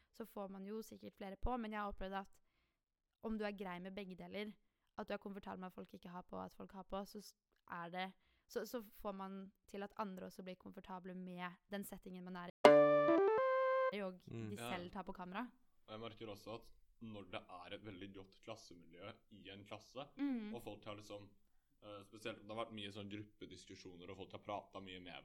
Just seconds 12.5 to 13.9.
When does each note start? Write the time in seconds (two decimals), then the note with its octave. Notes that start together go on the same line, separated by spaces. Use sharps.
12.64 D3 D5
13.08 E4
13.18 G4
13.28 A4
13.38 C5